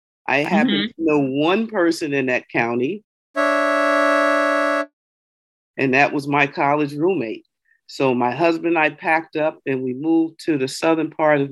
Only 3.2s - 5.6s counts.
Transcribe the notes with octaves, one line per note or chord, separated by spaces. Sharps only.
D4 C#5 E5